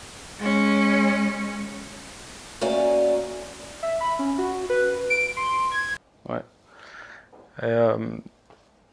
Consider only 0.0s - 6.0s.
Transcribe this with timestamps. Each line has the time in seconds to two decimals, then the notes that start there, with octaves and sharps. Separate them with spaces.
0.40 G#3 C#4
2.61 A3 A#3 C#4 F#4 D5 G#5
3.83 E5
4.01 B5
4.19 C#4
4.38 F#4
4.70 B4
5.10 D7
5.37 C6
5.72 G#6